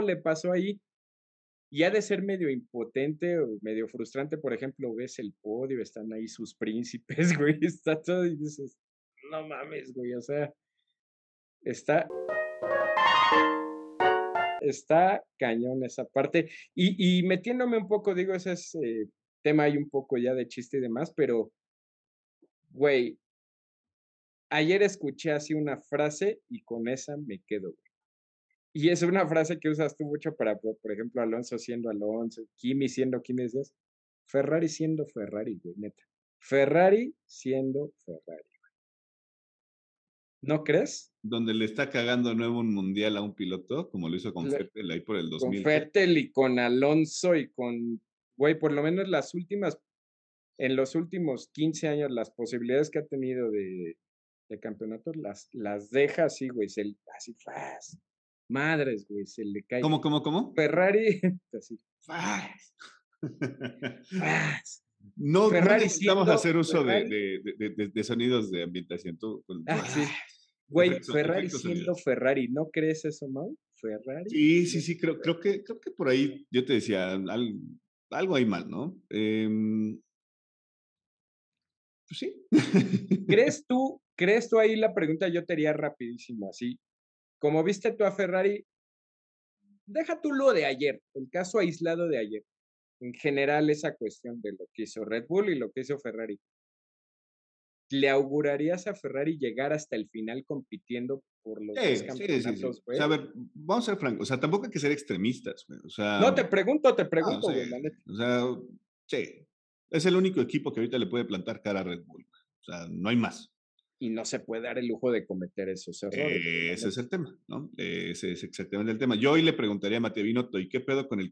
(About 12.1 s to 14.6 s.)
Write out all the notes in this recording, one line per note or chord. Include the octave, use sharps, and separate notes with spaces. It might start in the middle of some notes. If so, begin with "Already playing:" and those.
Already playing: F#4 A4 C5
D#5
F4 C5 D#5
C#5
D#5
A5 C6
A#5 C#6
C6 D#6
A#5 C#6
D#4 A#4 C#5 A5 C6
F#4 A4 C#5 F#5 A#5
F5 A5